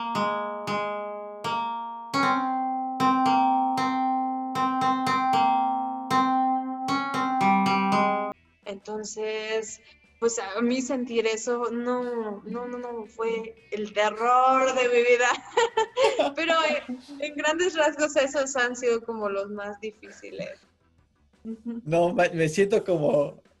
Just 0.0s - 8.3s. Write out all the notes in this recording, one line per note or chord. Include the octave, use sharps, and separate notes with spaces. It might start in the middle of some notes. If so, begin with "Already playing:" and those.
Already playing: A#3
G#3
G#3
A#3
C#4
C4
C4
A#3
C4
C4
C4
C4
A#3
C4
C#4
C4
G3
G3
G#3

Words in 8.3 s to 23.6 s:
Entonces, pues a mí sentir eso, no, no, no, no, fue el terror de mi vida. Pero eh, en grandes rasgos esos han sido como los más difíciles. No, me siento como